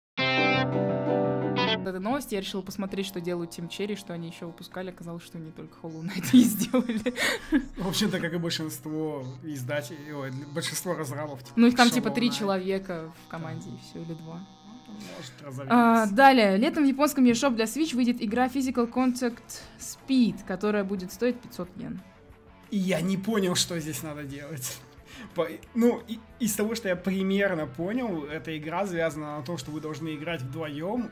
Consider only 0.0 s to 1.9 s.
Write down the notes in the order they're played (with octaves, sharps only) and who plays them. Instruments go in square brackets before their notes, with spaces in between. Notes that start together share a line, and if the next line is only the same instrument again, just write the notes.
[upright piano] C3 [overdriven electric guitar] C4
[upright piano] G3 B3 D4
C3
G3 B3 D4
C3
G3 B3 D4
C3
G3 B3 D4
[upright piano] F#2 [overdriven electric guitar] B3
[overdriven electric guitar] A3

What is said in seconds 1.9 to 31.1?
этой новости я решила посмотреть, что делают Team Cherry, что они еще выпускали. Оказалось, что они только Hollow Knight и сделали. В общем-то, как и большинство издателей, ой, большинство разрабов. типа, Ну, их там типа три человека в команде, и все, или два. Может, А, далее, летом в японском eShop для Switch выйдет игра Physical Contact Speed, которая будет стоить 500 йен. И я не понял, что здесь надо делать. По- ну, и- из того, что я примерно понял, эта игра завязана на том, что вы должны играть вдвоем